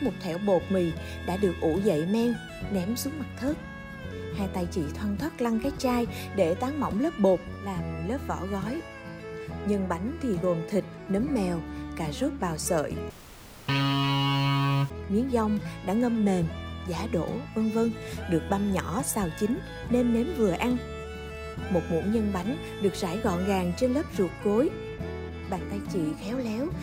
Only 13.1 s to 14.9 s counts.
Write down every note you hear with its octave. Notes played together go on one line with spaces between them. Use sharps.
C#3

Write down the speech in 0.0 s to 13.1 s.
một thẻo bột mì đã được ủ dậy men, ném xuống mặt thớt. Hai tay chị thoăn thoắt lăn cái chai để tán mỏng lớp bột làm lớp vỏ gói. Nhân bánh thì gồm thịt, nấm mèo, cà rốt bào sợi,